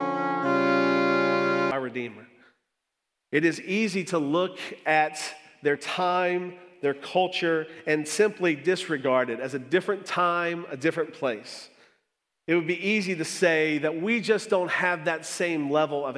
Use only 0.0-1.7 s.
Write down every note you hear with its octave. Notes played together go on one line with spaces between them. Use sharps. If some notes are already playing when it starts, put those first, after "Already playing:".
Already playing: D3 F3 C#4
C#3 G3 C#4 F4